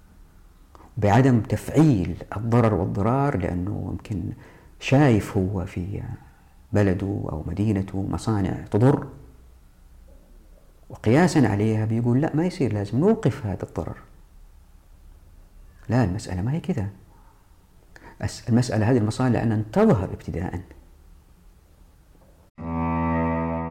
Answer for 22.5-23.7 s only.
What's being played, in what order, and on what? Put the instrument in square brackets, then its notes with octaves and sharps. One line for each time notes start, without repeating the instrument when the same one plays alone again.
[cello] E2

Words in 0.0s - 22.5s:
بعدم تفعيل الضرر والضرار لأنه يمكن شايف هو في بلده أو مدينته مصانع تضر. وقياسا عليها بيقول لا ما يصير لازم نوقف هذا الضرر. لا المسألة ما هي كذا. المسألة هذه المصانع أن تظهر ابتداءً